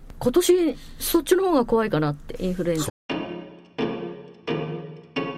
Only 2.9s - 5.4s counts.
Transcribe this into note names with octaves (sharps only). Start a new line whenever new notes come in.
C#2 C#3 F3 D#4
C#2 C#3 F3 A#3
D#2 C#3 F3 A#3
C#3 F3 C#4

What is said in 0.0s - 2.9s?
今年、そっちの方が怖いかなって、インフルエンザも。